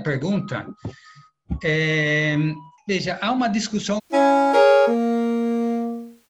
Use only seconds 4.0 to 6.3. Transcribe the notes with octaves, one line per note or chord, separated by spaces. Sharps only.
C#4 E4
G#4 A#4 C#5
A#3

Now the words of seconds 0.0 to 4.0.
pergunta, veja, há uma discussão